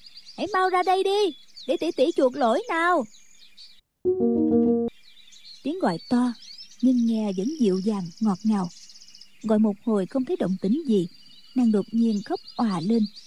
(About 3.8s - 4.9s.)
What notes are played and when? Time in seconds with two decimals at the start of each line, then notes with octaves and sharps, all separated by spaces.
4.05 F#4
4.20 A#3
4.35 D#4
4.51 A#3
4.66 A#3